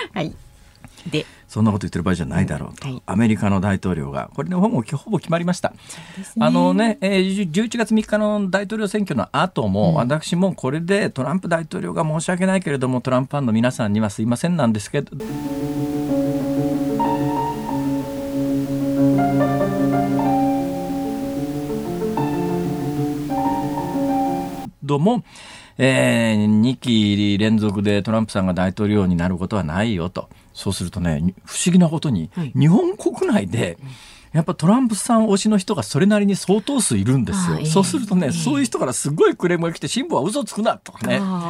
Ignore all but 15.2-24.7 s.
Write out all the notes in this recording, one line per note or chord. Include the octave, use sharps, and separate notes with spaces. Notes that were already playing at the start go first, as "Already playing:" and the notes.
Already playing: A3 A5
D3
C#4
D3
D3
D3
C#4
D3
C#4
D3
C#4
A3
A#5
D3 A5
D3
D3 A#5
A3
C#3 A5
C#4
C#4
C#4
C#3
C#3
C#3
C#4
C#3
G3
F5
C#3
D5
C#3
G3 D5
C#3
G3 F5
C#3
A5
C#4 G5
C#4
F3
F3
C#4
A3
C#4
D3
D3
A3
F3
A3
D3 A5
F3
F3
D3
D3
D3
D3
C#4 G5
A5
G2 A#5
D3
F3 A5
C#4
C#4 G5
F3